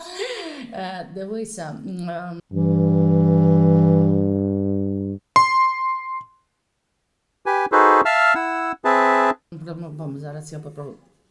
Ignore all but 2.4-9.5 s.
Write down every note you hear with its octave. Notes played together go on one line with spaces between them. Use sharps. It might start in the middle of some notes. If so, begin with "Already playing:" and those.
G2 E3
C6
G4 B4 G#5
D#4 F#4 G#4 A4 B4 C5
E5 F5 A5 E6 F6
E4 F#5 E6
C4 G#4 B4 E5 A5